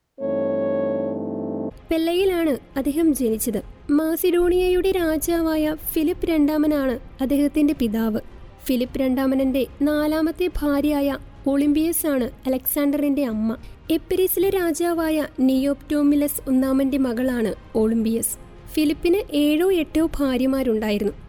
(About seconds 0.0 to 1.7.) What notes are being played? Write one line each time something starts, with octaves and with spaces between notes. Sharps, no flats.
G2 E3 A3 C4 D#4 C#5